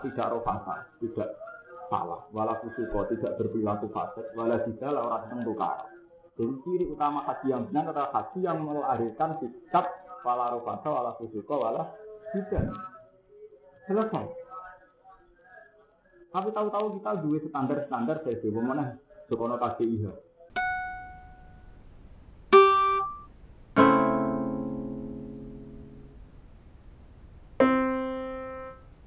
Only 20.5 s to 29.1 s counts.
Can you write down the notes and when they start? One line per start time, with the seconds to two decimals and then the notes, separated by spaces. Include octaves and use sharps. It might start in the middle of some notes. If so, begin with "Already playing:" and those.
20.56 F#5
22.53 G4
23.76 C#3 A3 C4 E4
27.60 C4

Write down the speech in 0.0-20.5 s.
tidak rofasa, tidak salah, wala fusuko, tidak berperilaku fasik, wala tidak orang yang tukar. Jadi ciri utama haji yang benar adalah haji yang melahirkan sikap wala rofasa, wala fusuko, wala tidak. Selesai. Tapi tahu-tahu kita dua standar-standar saya bagaimana sekolah KDIH.